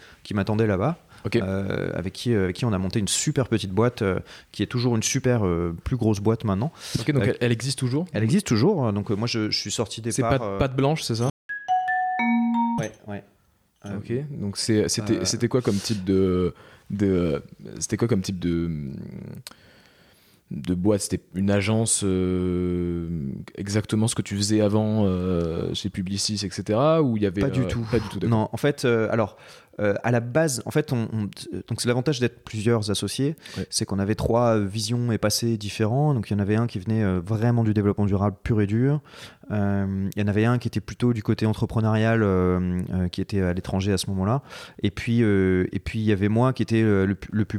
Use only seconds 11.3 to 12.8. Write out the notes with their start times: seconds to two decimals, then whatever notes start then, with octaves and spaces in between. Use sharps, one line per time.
11.49 G#6
11.68 F#5
11.88 A6
12.19 A#3
12.54 A#5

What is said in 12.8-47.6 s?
Ouais, ouais. Ok, donc c'était c'était quoi comme type de, de c'était quoi comme type de de boîte? C'était une agence euh, exactement ce que tu faisais avant euh, chez Publicis, etc. Ou il y avait Pas du euh, tout. pas du tout. Non, en fait, alors euh, à la base, en fait, on, on- donc c'est l'avantage d'être plusieurs associés, Ouais. c'est qu'on avait trois euh, visions et passés différents. Donc il y en avait un qui venait euh, vraiment du développement durable pur et dur. Euh, il y en avait un qui était plutôt du côté entrepreneurial, euh, euh, qui était à l'étranger à ce moment-là. Et puis euh, et puis il y avait moi qui était euh, le, le plus